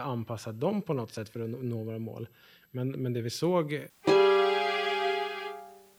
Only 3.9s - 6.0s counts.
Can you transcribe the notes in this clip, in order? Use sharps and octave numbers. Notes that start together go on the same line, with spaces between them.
G3 G4 G#4 F5 G#5 C6